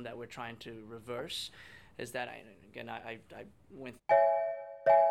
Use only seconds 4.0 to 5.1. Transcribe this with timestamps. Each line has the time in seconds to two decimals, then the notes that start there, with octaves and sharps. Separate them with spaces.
4.09 C#5 E5 G#5
4.86 C#5 E5 G#5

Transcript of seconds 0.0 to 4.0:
that we're trying to reverse. Is that I, again I, I went